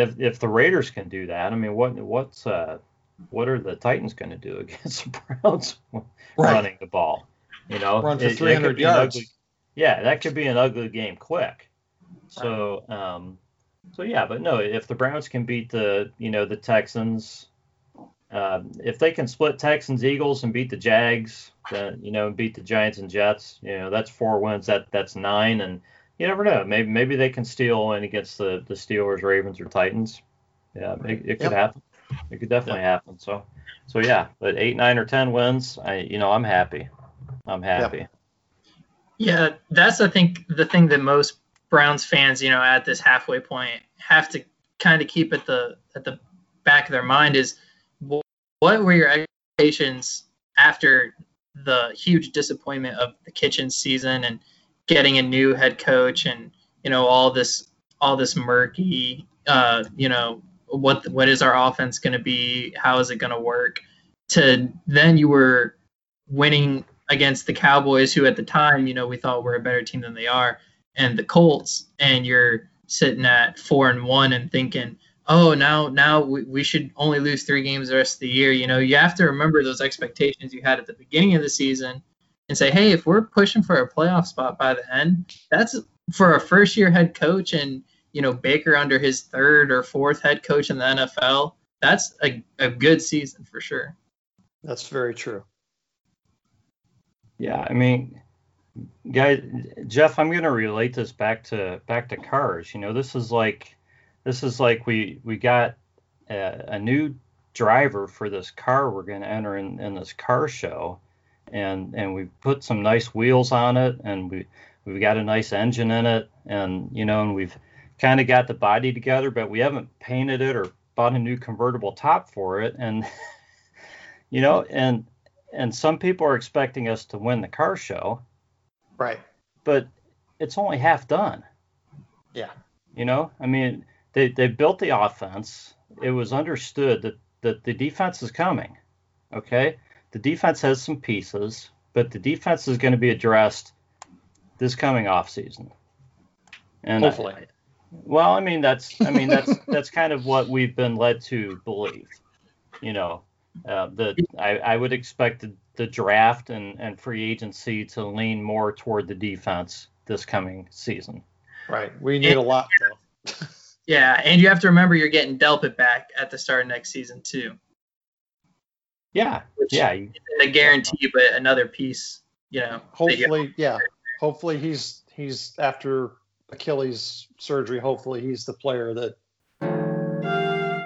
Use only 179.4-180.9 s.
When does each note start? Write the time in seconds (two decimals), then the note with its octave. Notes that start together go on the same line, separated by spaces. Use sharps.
179.62 D#3 F3 A3 C#5
180.24 G4 F5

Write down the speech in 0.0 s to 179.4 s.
If if the Raiders can do that, I mean, what what's uh what are the Titans going to do against the Browns right. running the ball? You know, run for 300 yards. Ugly, yeah, that could be an ugly game quick. So, um, so yeah, but no, if the Browns can beat the you know the Texans, uh, if they can split Texans Eagles and beat the Jags, then you know beat the Giants and Jets, you know that's four wins. That that's nine and you never know. Maybe maybe they can steal in against the the Steelers, Ravens, or Titans. Yeah, it, it could yep. happen. It could definitely yep. happen. So so yeah, but eight, nine, or ten wins, I you know I'm happy. I'm happy. Yep. Yeah, that's I think the thing that most Browns fans, you know, at this halfway point have to kind of keep at the at the back of their mind is what were your expectations after the huge disappointment of the Kitchens season and getting a new head coach and you know all this all this murky uh, you know what what is our offense going to be? How is it going to work? To then you were winning against the Cowboys who at the time you know we thought were a better team than they are and the Colts and you're sitting at 4 and 1 and thinking oh now now we, we should only lose 3 games the rest of the year you know you have to remember those expectations you had at the beginning of the season and say, hey, if we're pushing for a playoff spot by the end, that's for a first year head coach and you know Baker under his third or fourth head coach in the NFL. That's a, a good season for sure. That's very true. Yeah, I mean, guys, Jeff, I'm going to relate this back to back to cars. You know, this is like this is like we we got a, a new driver for this car we're going to enter in, in this car show. And and we put some nice wheels on it and we we've got a nice engine in it. And you know and we've kind of got the body together but we haven't painted it or bought a new convertible top for it. And you know and and some people are expecting us to win the car show right but it's only half done yeah you know i mean they they built the offense it was understood that that the defense is coming okay the defense has some pieces, but the defense is going to be addressed this coming off season. And hopefully. I, well, I mean that's I mean that's that's kind of what we've been led to believe. You know, uh, the I, I would expect the, the draft and, and free agency to lean more toward the defense this coming season. Right. We need and, a lot though. yeah, and you have to remember you're getting Delpit back at the start of next season too. Yeah, yeah. A guarantee, but another piece you know, hopefully, yeah, hopefully he's he's after Achilles surgery. Hopefully, he's the player that